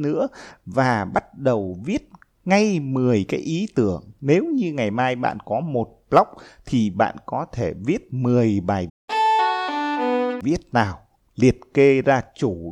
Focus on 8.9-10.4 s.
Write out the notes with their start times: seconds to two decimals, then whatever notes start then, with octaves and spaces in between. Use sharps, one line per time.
9.10 A4
9.39 F#4
9.69 D4
9.99 B3